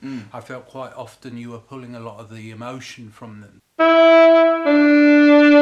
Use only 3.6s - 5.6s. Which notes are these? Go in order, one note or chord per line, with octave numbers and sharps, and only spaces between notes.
E4
D4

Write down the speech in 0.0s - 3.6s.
Mm. I felt quite often you were pulling a lot of the emotion from them.